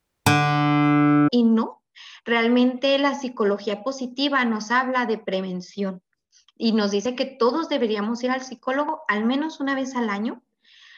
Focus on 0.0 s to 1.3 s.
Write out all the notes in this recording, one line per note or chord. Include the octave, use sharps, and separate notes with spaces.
D3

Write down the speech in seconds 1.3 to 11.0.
Y no, Realmente la psicología positiva nos habla de prevención y nos dice que todos deberíamos ir al psicólogo al menos una vez al año